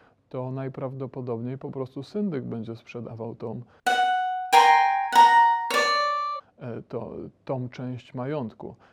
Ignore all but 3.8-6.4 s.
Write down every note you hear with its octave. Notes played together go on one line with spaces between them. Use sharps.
F#5
G5 G#5 A#5 C6
F#5 A#5
C#5 D5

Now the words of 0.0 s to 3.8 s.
to najprawdopodobniej po prostu syndyk będzie sprzedawał tą,